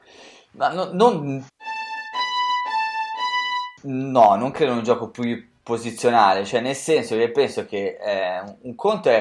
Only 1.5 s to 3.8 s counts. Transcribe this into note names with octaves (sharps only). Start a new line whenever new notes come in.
A5
B5
A5
B5